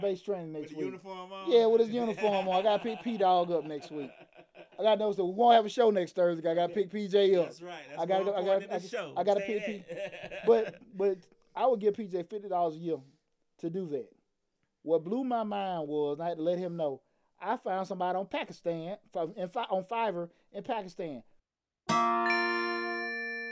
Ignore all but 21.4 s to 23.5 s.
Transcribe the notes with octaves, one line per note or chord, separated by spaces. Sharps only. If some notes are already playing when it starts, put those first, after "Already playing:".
A#3 F4 E5
A6 D7